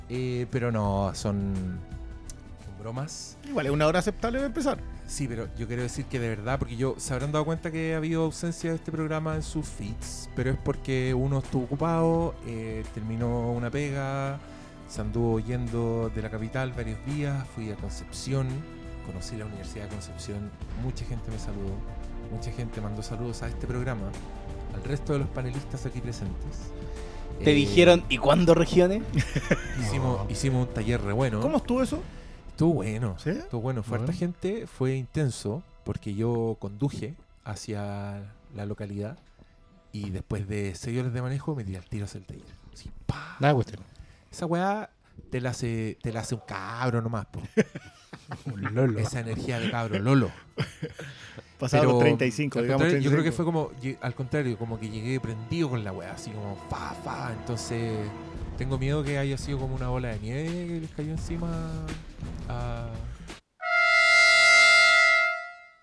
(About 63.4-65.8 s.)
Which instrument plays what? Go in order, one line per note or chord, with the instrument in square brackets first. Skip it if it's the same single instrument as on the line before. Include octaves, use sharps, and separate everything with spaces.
[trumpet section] E5 F5